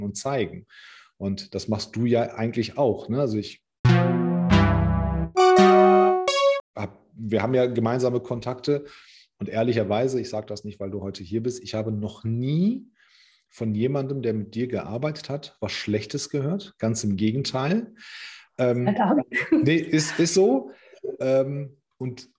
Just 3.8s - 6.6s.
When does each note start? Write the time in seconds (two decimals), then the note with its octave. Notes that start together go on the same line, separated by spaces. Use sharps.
3.85 B2 F3
4.50 C#2 G2 E3
5.37 F#4 F#5 D6
5.56 G3 D#5
6.28 C#5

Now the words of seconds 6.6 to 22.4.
hab, wir haben ja gemeinsame Kontakte. Und ehrlicherweise, ich sage das nicht, weil du heute hier bist, ich habe noch nie von jemandem, der mit dir gearbeitet hat, was Schlechtes gehört. Ganz im Gegenteil. Ähm, nee, ist, ist so. Ähm, und